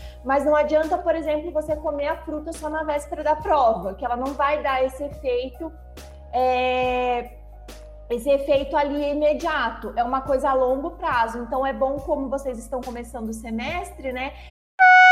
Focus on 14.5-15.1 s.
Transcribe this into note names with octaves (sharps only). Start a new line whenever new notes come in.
F#5